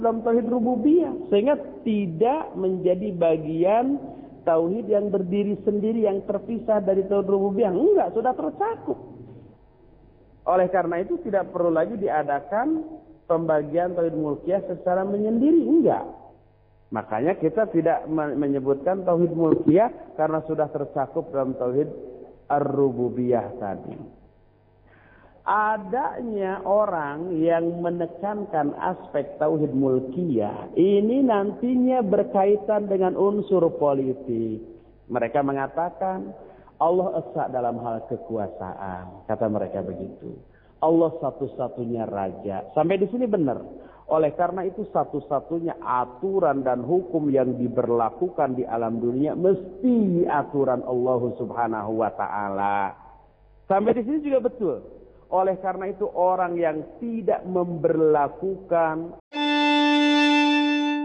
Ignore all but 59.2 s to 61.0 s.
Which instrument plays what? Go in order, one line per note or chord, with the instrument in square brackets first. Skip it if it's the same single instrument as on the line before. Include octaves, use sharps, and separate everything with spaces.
[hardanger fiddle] D4 A5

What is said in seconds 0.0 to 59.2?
dalam tauhid rububiyah. Sehingga tidak menjadi bagian tauhid yang berdiri sendiri yang terpisah dari tauhid rububiyah. Enggak sudah tercakup. Oleh karena itu tidak perlu lagi diadakan pembagian tauhid mulkiyah secara menyendiri. Enggak. Makanya kita tidak menyebutkan tauhid mulkiyah karena sudah tercakup dalam tauhid ar-rububiyah tadi adanya orang yang menekankan aspek tauhid mulkiyah ini nantinya berkaitan dengan unsur politik. Mereka mengatakan Allah esa dalam hal kekuasaan, kata mereka begitu. Allah satu-satunya raja. Sampai di sini benar. Oleh karena itu satu-satunya aturan dan hukum yang diberlakukan di alam dunia mesti aturan Allah Subhanahu wa taala. Sampai di sini juga betul. Oleh karena itu orang yang tidak memberlakukan